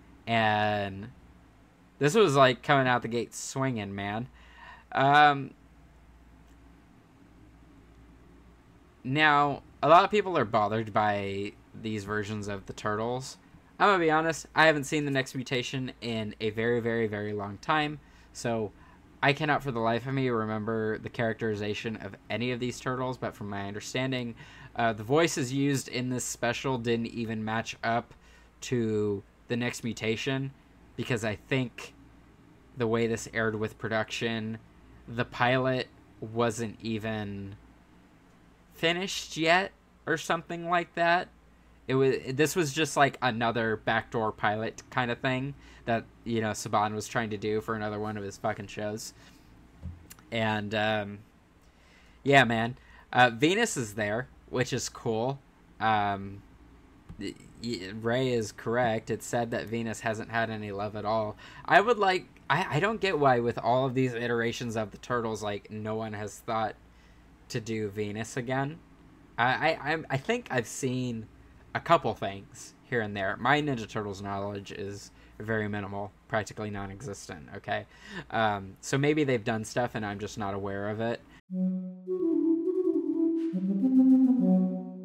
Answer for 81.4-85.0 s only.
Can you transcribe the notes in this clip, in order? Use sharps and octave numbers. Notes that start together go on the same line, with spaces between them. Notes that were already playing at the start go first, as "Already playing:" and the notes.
F#3
F#4
E4
D4
E4
F#4
F#4
E4
D4
D4
E4
F#3
G3
C4
C4
C4
B3
F#3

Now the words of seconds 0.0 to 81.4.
And this was like coming out the gate swinging, man. Um, now, a lot of people are bothered by these versions of the Turtles. I'm gonna be honest, I haven't seen the next mutation in a very, very, very long time. So I cannot for the life of me remember the characterization of any of these turtles, but from my understanding, uh, the voices used in this special didn't even match up to the next mutation because I think the way this aired with production, the pilot wasn't even finished yet or something like that it was this was just like another backdoor pilot kind of thing that you know Saban was trying to do for another one of his fucking shows. And um, yeah, man, uh, Venus is there, which is cool. Um, Ray is correct. It's said that Venus hasn't had any love at all. I would like. I, I don't get why with all of these iterations of the turtles, like no one has thought to do Venus again. I I I think I've seen a couple things here and there. My Ninja Turtles knowledge is very minimal, practically non-existent. Okay, um, so maybe they've done stuff and I'm just not aware of it.